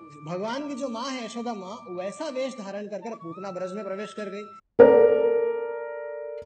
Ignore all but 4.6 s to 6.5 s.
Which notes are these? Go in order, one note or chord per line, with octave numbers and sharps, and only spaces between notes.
A4 A#4 D5